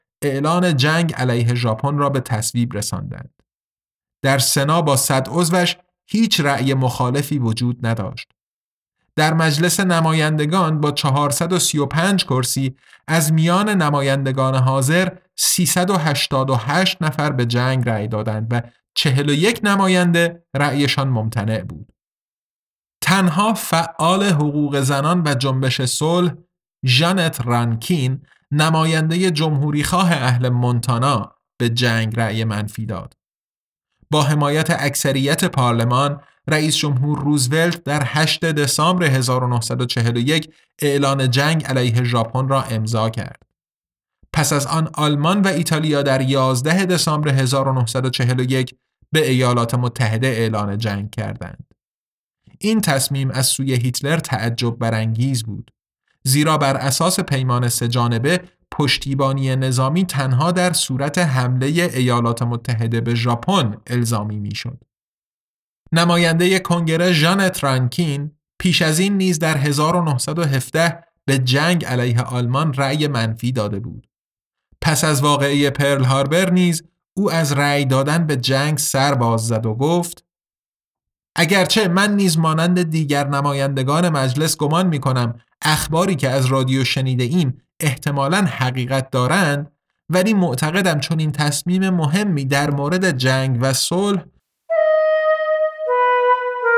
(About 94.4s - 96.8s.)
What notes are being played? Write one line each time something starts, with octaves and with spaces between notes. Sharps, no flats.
E5
D#5
B4
A#4